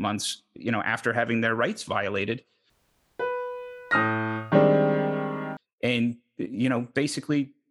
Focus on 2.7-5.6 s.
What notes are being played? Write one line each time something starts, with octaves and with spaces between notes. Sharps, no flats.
B4
A2 D#6 F6 A#6
D#3 G3 G#3 C4 D4